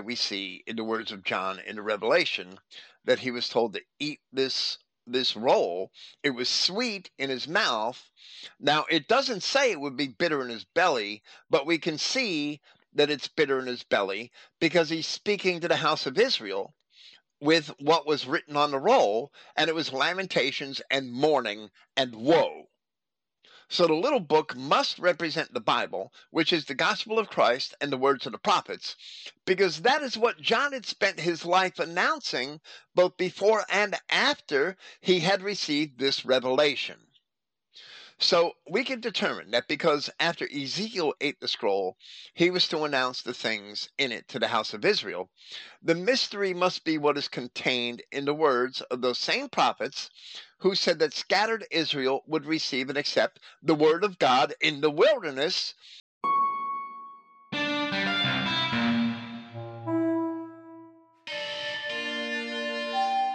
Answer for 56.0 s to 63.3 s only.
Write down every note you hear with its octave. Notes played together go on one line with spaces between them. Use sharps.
C#6
D4
G3
F5
C2
E4
A#2
A#2
E4
D#4 A4 D5
A#3 D4 F4
G5